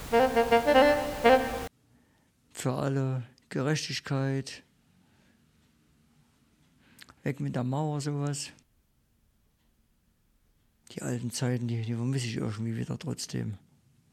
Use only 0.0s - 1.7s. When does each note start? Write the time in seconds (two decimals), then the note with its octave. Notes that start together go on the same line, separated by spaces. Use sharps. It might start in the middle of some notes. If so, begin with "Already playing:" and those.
0.13 A#3
0.20 C4
0.35 A#3
0.51 A#3
0.67 D4
0.74 C4
0.82 D4
1.25 A#3
1.29 C4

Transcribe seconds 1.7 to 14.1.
für alle Gerechtigkeit. Weg mit der Mauer, sowas. Die alten Zeiten, die, die vermisse ich irgendwie wieder trotzdem.